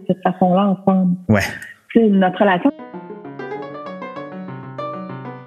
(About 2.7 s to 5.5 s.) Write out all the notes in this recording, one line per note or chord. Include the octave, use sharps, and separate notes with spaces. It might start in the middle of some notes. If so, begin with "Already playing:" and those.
Already playing: D#4
B3
F3
G#3
C#3
B3 G4
D3 G#4
C#5
D3 D5
F#3 C#5
B3 C5
D3 C#5
F#3
C3
C3
D#3 D5
F#3
C3
B3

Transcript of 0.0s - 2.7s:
de cette façon-là ensemble. Ouais. Notre relation